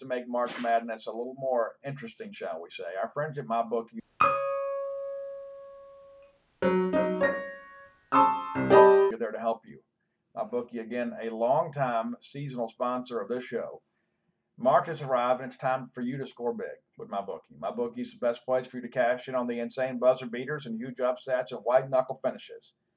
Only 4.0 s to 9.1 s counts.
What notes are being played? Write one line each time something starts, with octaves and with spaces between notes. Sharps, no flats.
C#5 D#6
F#3
F#3 D#4
C#5 A#6
A5 C6 C#6 D#6 E6
C2
G4 D5 D#5 A5 B5